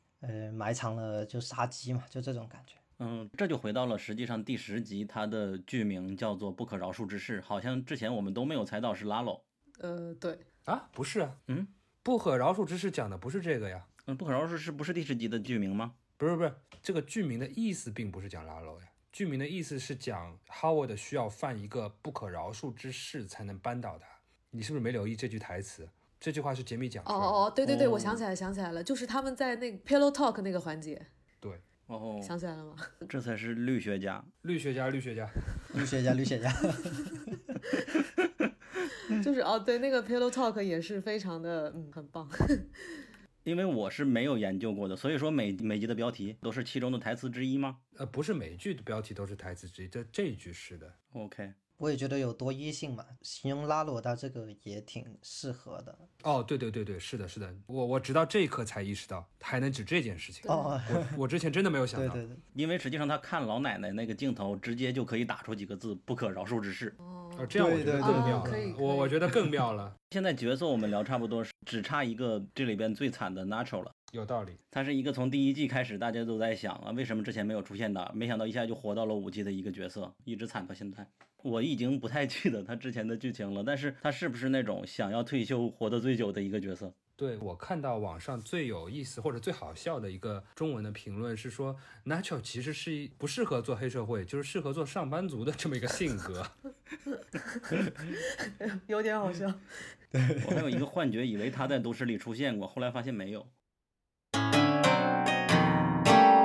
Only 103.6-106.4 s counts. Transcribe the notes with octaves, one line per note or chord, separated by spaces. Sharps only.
A2 C#4
D3 C#4 E5 G#5 B5
B2 F#3 C4 C5 F#5 G5
C#5 D#5
F2 B2 D#3
G3 A3 A#3 C#4 G4 C#5